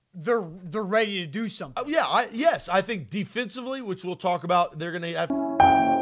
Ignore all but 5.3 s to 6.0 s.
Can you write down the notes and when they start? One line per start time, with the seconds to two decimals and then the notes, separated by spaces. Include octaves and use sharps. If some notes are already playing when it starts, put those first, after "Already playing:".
Already playing: C#4 E4
5.60 G5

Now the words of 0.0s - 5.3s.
they're they're ready to do something. Uh, yeah, I, yes, I think defensively, which we'll talk about, they're going to have